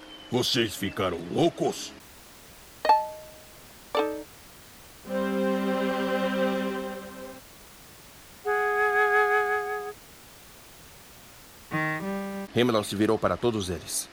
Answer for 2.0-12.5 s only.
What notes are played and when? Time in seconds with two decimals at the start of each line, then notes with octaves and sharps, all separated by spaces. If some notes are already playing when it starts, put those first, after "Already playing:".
2.85 D#5 A5
3.95 D#4 A4 D5
5.07 G3 C4 C5
8.46 G#4 F#5
11.72 D#3
12.04 G3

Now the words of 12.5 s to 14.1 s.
Himmler se virou para todos eles.